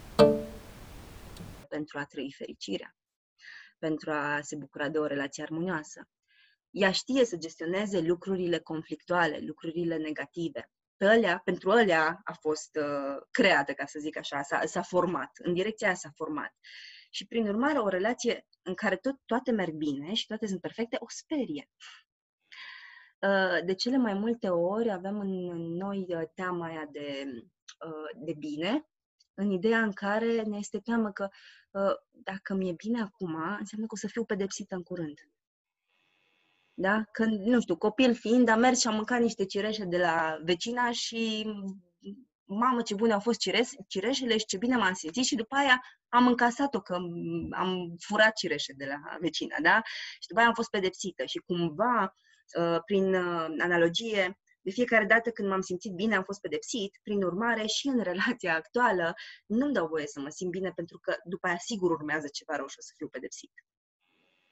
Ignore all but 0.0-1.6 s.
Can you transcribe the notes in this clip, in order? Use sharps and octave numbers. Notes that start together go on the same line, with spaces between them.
A3 D4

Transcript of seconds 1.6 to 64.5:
pentru a trăi fericirea, pentru a se bucura de o relație armonioasă. Ea știe să gestioneze lucrurile conflictuale, lucrurile negative. Pe alea, pentru alea a fost uh, creată, ca să zic așa, s-a, s-a format. În direcția aia s-a format. Și, prin urmare, o relație în care tot, toate merg bine și toate sunt perfecte, o sperie. Uh, de cele mai multe ori avem în noi uh, teama aia de, uh, de bine, în ideea în care ne este teamă că dacă mi-e bine acum, înseamnă că o să fiu pedepsită în curând. Da? Când, nu știu, copil fiind, am mers și am mâncat niște cireșe de la vecina și mamă, ce bune au fost cireș, cireșele și ce bine m-am simțit și după aia am încasat-o că am furat cireșe de la vecina, da? Și după aia am fost pedepsită și cumva, uh, prin uh, analogie, de fiecare dată când m-am simțit bine, am fost pedepsit, prin urmare și în relația actuală nu-mi dau voie să mă simt bine pentru că după aia sigur urmează ceva rău și o să fiu pedepsit.